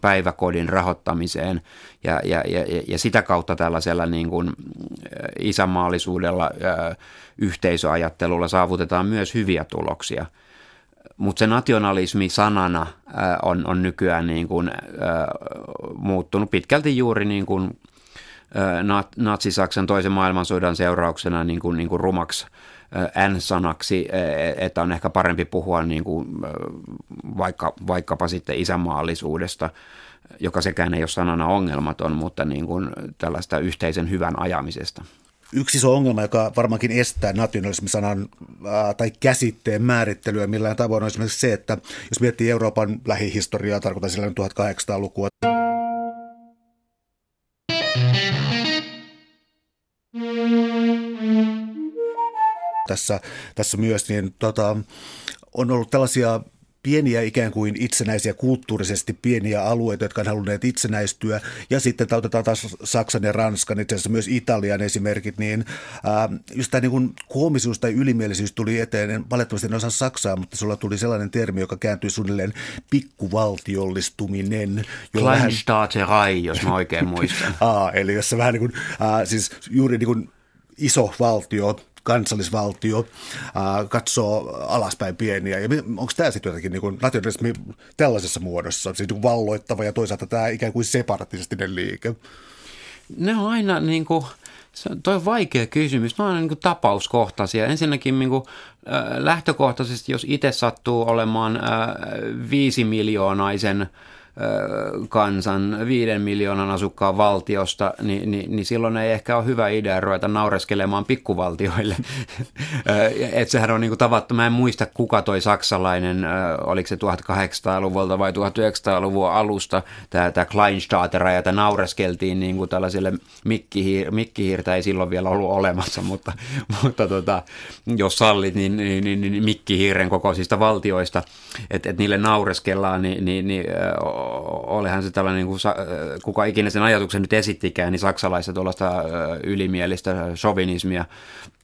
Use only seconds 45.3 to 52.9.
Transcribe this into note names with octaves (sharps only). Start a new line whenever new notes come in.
A#3
E4
D#5
B2
G3
C#2
A#3
D#4
A#3
A3
D#4
A#4
A#5
A5
F5
A5